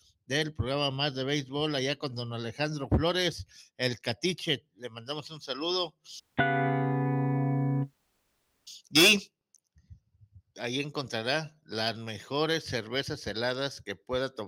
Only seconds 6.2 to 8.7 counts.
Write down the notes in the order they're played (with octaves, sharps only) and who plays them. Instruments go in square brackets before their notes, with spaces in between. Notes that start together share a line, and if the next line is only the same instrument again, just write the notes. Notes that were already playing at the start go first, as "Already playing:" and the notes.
[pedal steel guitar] C#3 B3 G4 F5 F#6